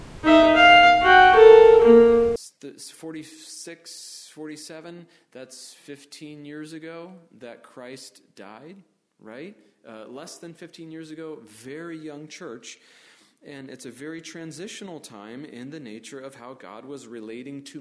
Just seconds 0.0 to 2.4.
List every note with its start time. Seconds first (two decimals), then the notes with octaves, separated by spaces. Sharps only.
0.24 D#4 E5
0.56 F5
1.02 F#4 G5
1.35 A4 A#4
1.82 A#3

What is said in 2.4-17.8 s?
46, 47, that's 15 years ago that Christ died, right? Uh, less than 15 years ago, very young church. And it's a very transitional time in the nature of how God was relating to